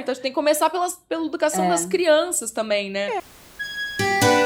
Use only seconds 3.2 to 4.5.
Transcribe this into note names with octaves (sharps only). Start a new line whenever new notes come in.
G#6
G4
D4 G4 B4 F#5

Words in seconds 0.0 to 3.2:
então a gente tem que começar pelas, pela educação É. das crianças também, né?